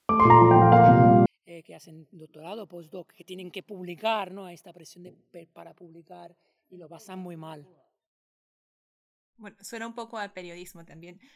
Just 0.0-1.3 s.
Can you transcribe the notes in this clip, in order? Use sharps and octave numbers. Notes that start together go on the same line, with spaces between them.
A3 D6
C6
A#2
A#5
F3
G5
A#2
F5
A#3 F5
C3
G3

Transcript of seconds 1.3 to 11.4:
Eh, que hacen doctorado, postdoc, que tienen que publicar, ¿no? Esta presión de, para publicar y lo pasan muy mal. Bueno, suena un poco al periodismo también.